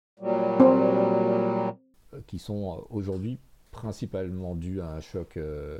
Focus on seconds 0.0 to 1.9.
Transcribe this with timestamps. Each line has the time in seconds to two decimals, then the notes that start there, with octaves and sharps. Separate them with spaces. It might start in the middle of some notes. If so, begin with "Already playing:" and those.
0.19 A#2 F#3 G3
0.60 C4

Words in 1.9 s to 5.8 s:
euh, qui sont aujourd'hui principalement dues à un choc